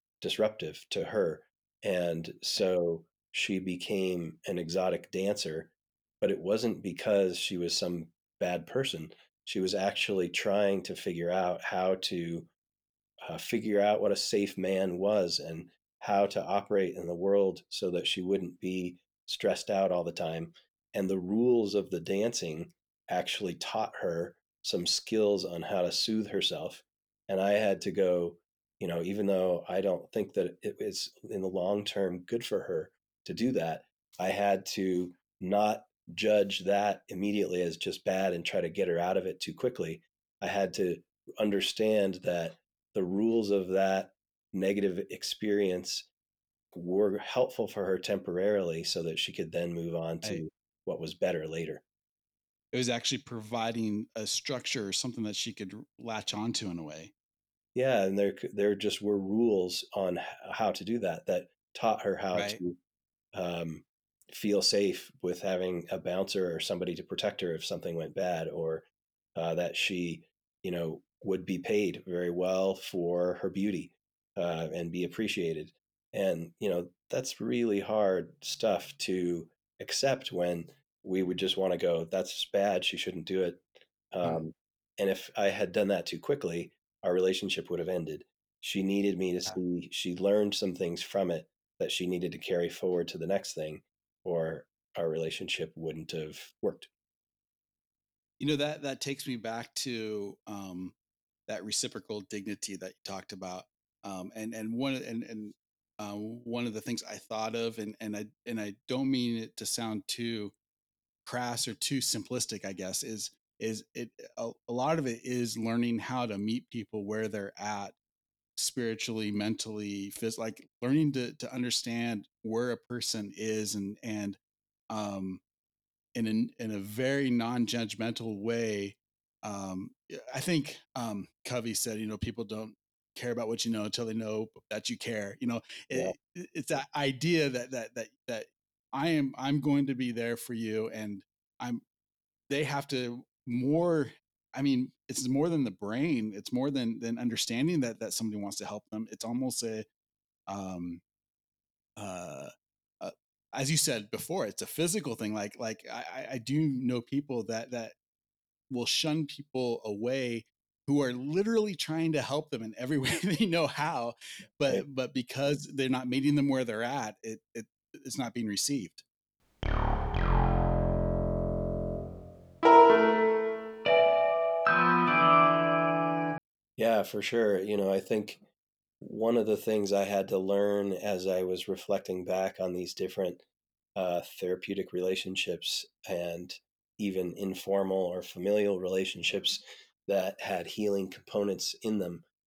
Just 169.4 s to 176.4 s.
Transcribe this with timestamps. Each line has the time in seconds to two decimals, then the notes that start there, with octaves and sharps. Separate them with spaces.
169.63 D1
170.14 F1
172.63 E4 A#4
172.90 A3
173.86 B4 D5 E5 G#5
174.67 F3 B3 E6 G6
175.07 D3 E3 D5 E6